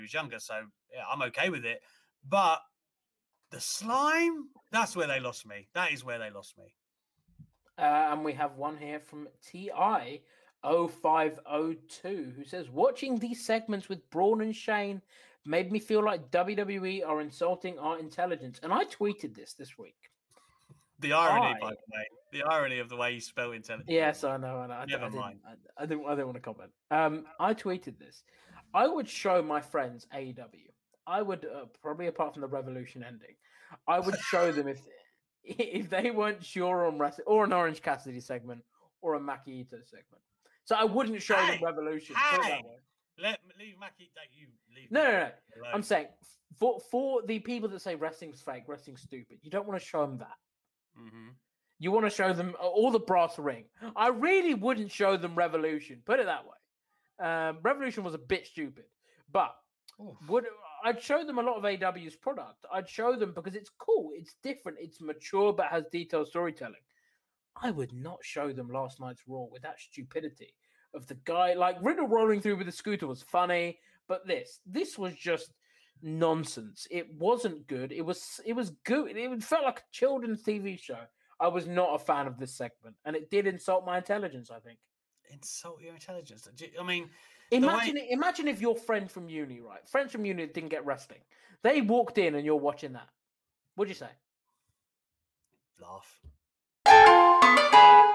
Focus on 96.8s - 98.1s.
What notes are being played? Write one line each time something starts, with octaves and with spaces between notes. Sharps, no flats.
A4 G5 G#5
F4
B3 C#6
D5
G#4 B4